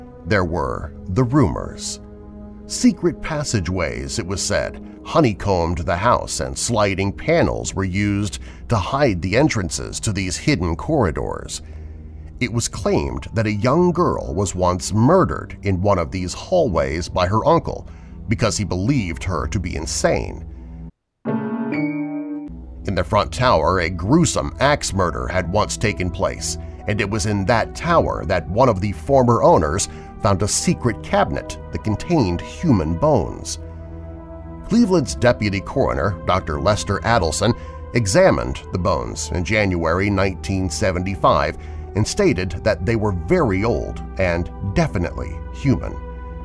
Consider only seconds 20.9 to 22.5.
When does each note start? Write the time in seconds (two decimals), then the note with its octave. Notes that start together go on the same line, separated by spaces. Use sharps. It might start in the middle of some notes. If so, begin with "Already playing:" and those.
21.25 A#2 C#3 A3
21.72 D#3 D4 C#7 D7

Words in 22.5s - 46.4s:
In the front tower, a gruesome axe murder had once taken place, and it was in that tower that one of the former owners found a secret cabinet that contained human bones. Cleveland's deputy coroner, Dr. Lester Adelson, examined the bones in January 1975 and stated that they were very old and definitely human.